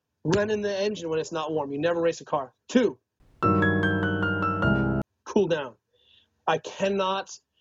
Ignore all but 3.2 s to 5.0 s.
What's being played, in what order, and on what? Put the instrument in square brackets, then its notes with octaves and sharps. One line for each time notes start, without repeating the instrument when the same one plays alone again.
[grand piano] G2 D#3 F#3 E6
G#6
G6
F#6
F6
E6
C2 C3 E3 G#3 F6